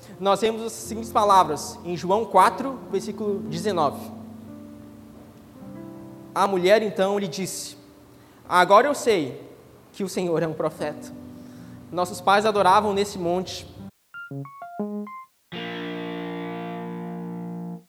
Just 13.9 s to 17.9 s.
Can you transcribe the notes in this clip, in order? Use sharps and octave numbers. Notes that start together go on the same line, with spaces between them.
F6
C#3
C#6
F5
G#3
C6
F3 A#3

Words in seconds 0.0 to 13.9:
nós temos as seguintes palavras em João 4, versículo 19. A mulher então lhe disse: Agora eu sei que o Senhor é um profeta. Nossos pais adoravam nesse monte,